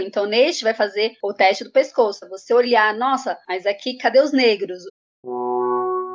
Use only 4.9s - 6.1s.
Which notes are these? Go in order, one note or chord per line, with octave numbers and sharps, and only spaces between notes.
B2
F#4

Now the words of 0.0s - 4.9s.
Então neste vai fazer o teste do pescoço. Você olhar, nossa, mas aqui cadê os negros?